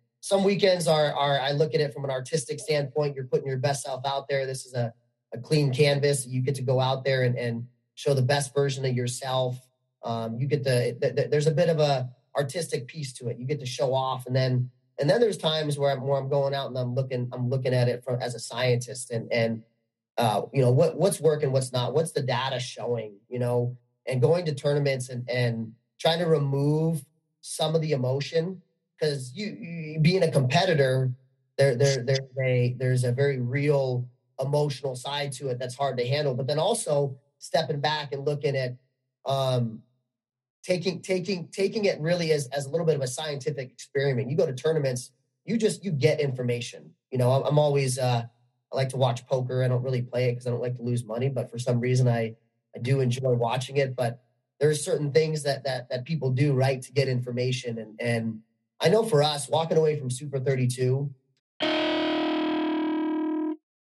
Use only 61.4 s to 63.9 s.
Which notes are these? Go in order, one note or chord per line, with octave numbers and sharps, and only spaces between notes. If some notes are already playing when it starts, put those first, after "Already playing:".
D#4 F4 D#5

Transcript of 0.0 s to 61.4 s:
some weekends are are I look at it from an artistic standpoint. You're putting your best self out there. This is a, a clean canvas. You get to go out there and, and show the best version of yourself. Um, you get the, the, the there's a bit of a artistic piece to it. You get to show off, and then and then there's times where I'm, where I'm going out and I'm looking I'm looking at it from as a scientist and and uh, you know what what's working, what's not, what's the data showing, you know, and going to tournaments and and trying to remove some of the emotion because you, you, being a competitor, there there there's a there's a very real emotional side to it that's hard to handle. But then also stepping back and looking at um, taking taking taking it really as, as a little bit of a scientific experiment. You go to tournaments you just you get information. You know i'm, I'm always uh i like to watch poker. I don't really play it because i don't like to lose money but for some reason i i do enjoy watching it. But there's certain things that that that people do right to get information. And and i know for us walking away from super 32